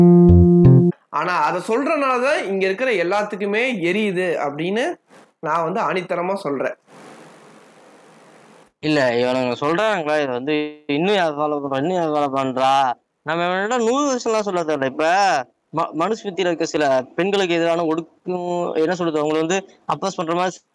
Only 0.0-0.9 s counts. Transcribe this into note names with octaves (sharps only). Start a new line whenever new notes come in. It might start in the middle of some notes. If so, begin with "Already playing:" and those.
Already playing: F3
F2
C3